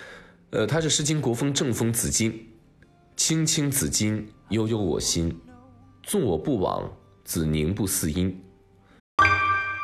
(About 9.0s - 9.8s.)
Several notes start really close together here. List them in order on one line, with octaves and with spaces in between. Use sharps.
D6 G6 D7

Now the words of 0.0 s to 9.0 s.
呃，它是《诗经·国风·正风·子衿》：“青青子衿，悠悠我心。纵我不往，子宁不嗣音。”